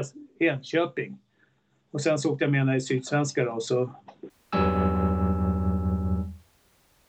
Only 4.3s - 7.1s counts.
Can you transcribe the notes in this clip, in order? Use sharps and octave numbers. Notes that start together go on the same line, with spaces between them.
E2 G2 F#3 G3 G#5 E6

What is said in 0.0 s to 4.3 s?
Enköping. Och sen så åkte jag med henne i Sydsvenska då. Så